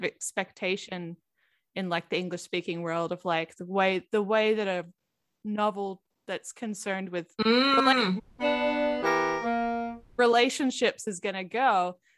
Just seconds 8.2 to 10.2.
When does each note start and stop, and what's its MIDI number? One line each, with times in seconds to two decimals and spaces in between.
8.41 8.97 59
8.41 8.97 62
9.03 9.37 52
9.03 9.37 59
9.03 9.37 67
9.03 9.37 70
9.42 9.91 58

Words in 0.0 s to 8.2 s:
expectation in like the english speaking world of like the way the way that a novel that's concerned with mm.